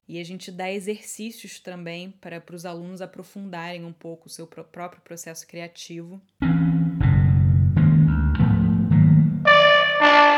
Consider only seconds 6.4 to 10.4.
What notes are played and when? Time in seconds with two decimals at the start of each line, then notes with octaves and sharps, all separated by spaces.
6.42 E3 C4 C#4
7.00 F#1 G#2 B2
7.76 D#3 G#3 A#3 C#4
8.07 D2
8.39 G#2 F3 A3 B3
8.90 D#3 F#3 A3 A#3
9.46 D5
10.01 D4